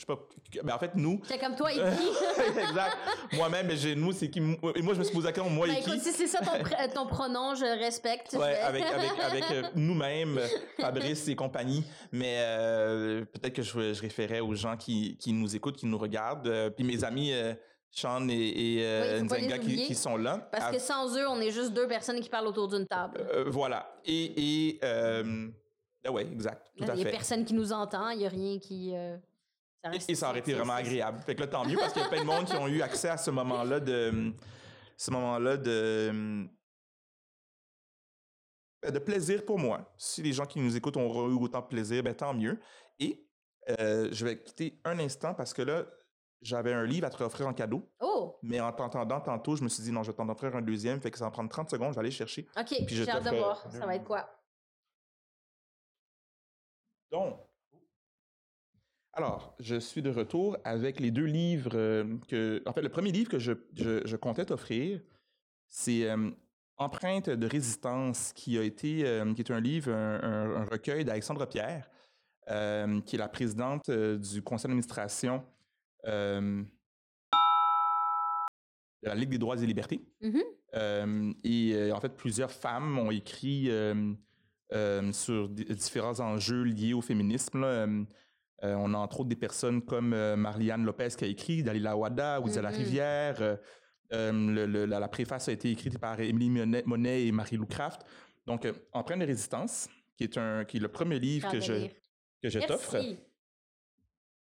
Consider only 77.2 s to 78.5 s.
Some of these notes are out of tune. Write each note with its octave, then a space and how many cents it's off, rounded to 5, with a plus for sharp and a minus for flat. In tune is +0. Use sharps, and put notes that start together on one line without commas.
G#5 +0 B5 +0 E6 +0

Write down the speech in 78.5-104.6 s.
la Ligue des droits et libertés. Mhm. Euh, et euh, en fait, plusieurs femmes ont écrit euh, euh, sur di- différents enjeux liés au féminisme. là. Euh, euh, on a entre autres des personnes comme euh, Marianne Lopez qui a écrit, Dalila Wada, Ouza la Mhm. Rivière. euh, euh, le- le- la, la préface a été écrite par Émilie Monet, Monet et Marie-Lou Craft. Donc, euh, Empreinte de résistance, qui est, un, qui est le premier livre que je, que je t'offre. Merci.